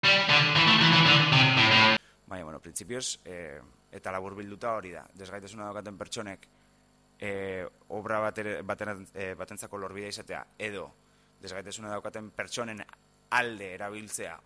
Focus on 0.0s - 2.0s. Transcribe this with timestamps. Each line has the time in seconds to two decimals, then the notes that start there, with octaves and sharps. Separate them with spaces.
0.05 G3
0.30 D3
0.56 E3
0.68 A3
0.82 E3
0.93 E3
1.06 D3
1.33 C3
1.57 A2
1.72 A2